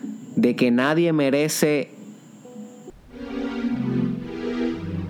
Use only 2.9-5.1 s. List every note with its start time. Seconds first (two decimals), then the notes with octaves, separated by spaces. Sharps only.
3.06 A#3 B3 C#4 G4 A#4
3.68 C3 F3 G3 A3 B3
4.16 B3 E4 G4 G#4 A#4
4.68 F#2 D#3 E3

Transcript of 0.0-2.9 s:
de que nadie merece